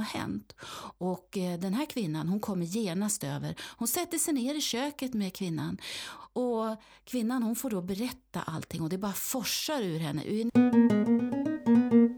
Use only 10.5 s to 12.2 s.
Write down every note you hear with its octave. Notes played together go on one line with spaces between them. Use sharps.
B3
A#3
G#3
A#3
B3
C#4
D#4
A#3
B3
A#3